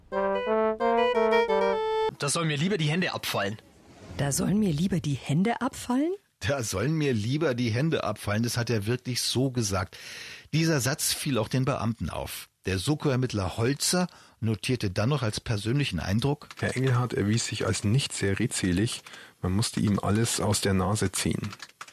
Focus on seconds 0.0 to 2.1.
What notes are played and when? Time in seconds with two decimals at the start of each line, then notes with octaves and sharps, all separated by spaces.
0.12 G3 C5
0.35 B4
0.46 A3
0.80 A#3 C5
0.98 B4
1.14 A3 A#4
1.32 A#4
1.48 G3 A4
1.61 A#4
1.73 A4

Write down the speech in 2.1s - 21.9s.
Da sollen mir lieber die Hände abfallen. Da sollen mir lieber die Hände abfallen? Da sollen mir lieber die Hände abfallen. Das hat er wirklich so gesagt. Dieser Satz fiel auch den Beamten auf. Der Soko-Ermittler Holzer notierte dann noch als persönlichen Eindruck. Herr Engelhardt erwies sich als nicht sehr redselig. Man musste ihm alles aus der Nase ziehen.